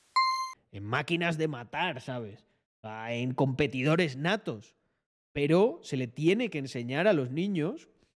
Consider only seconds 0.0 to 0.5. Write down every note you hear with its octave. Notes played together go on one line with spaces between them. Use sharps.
C6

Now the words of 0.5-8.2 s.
en máquinas de matar, ¿sabes? En competidores natos. Pero se le tiene que enseñar a los niños